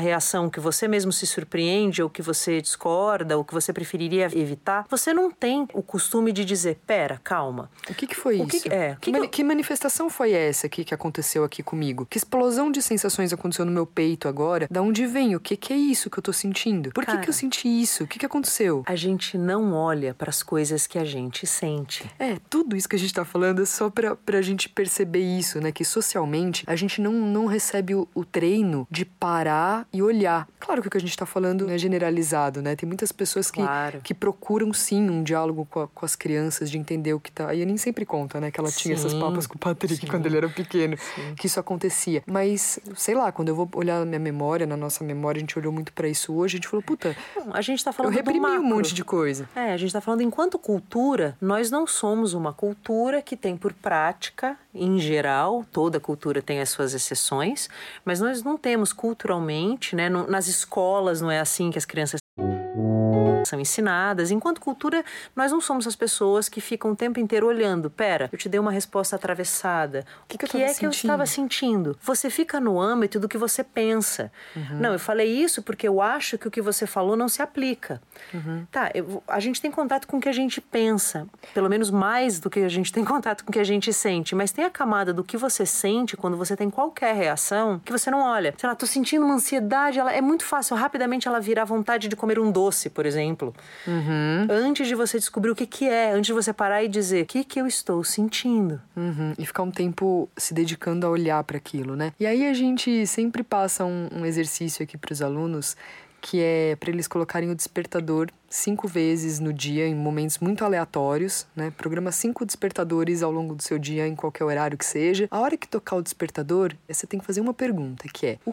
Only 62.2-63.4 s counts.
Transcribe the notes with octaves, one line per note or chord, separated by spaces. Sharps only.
G2 F#4
A2
G#4
F#4